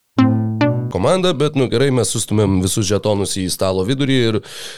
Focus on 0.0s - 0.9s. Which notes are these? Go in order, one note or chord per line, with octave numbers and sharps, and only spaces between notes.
A2 C4
B2 D4